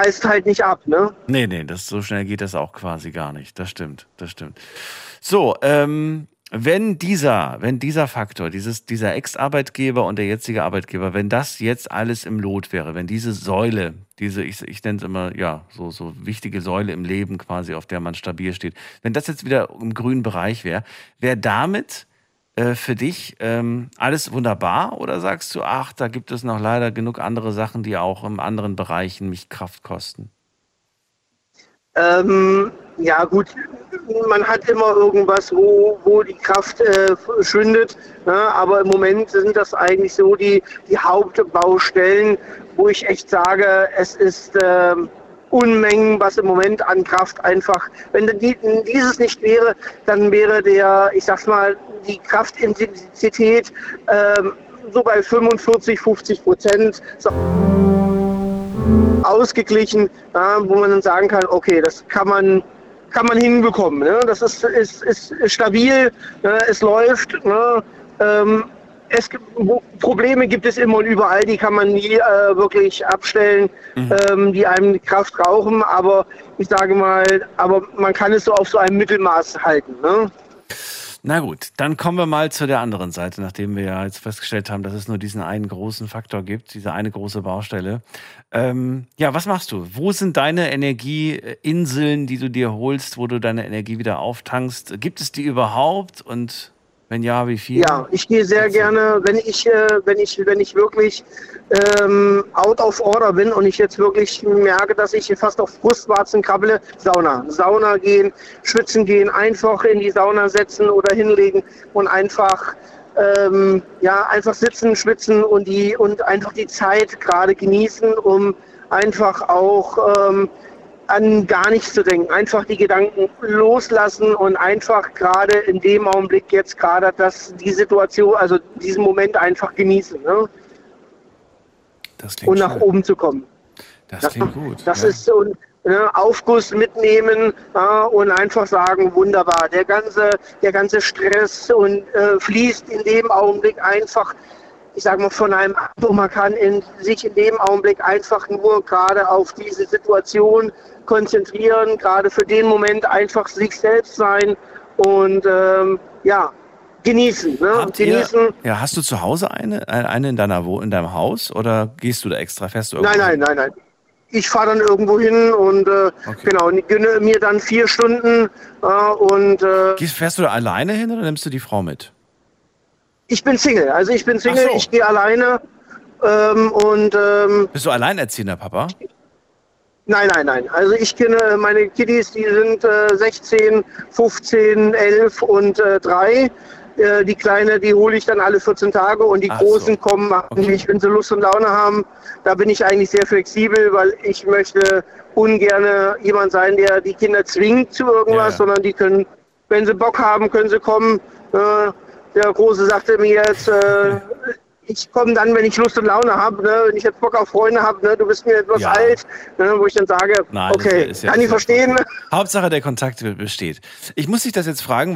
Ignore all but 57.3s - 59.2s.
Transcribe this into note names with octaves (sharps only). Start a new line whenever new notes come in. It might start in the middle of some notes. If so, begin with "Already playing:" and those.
Already playing: F2 C3
G3
E2 C3 A3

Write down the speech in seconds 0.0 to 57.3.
reißt halt nicht ab. Ne? Nee, nee, das, so schnell geht das auch quasi gar nicht. Das stimmt, das stimmt. So, ähm, wenn dieser, wenn dieser Faktor, dieses, dieser Ex-Arbeitgeber und der jetzige Arbeitgeber, wenn das jetzt alles im Lot wäre, wenn diese Säule, diese, ich, ich nenne es immer, ja, so, so wichtige Säule im Leben quasi, auf der man stabil steht, wenn das jetzt wieder im grünen Bereich wäre, wäre damit äh, für dich ähm, alles wunderbar oder sagst du, ach, da gibt es noch leider genug andere Sachen, die auch in anderen Bereichen mich Kraft kosten? Ähm, ja gut, man hat immer irgendwas, wo, wo die Kraft äh, schwindet. Ne? Aber im Moment sind das eigentlich so die, die Hauptbaustellen, wo ich echt sage, es ist äh, Unmengen, was im Moment an Kraft einfach, wenn die, dieses nicht wäre, dann wäre der, ich sag's mal, die Kraftintensität äh, so bei 45, 50 Prozent so